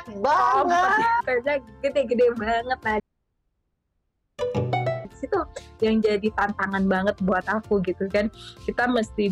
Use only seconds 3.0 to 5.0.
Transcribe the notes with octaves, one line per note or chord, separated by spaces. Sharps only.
B4 D5
G2 B2 D3
F#5
E5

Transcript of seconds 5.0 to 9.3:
di situ yang jadi tantangan banget buat aku gitu kan. Kita mesti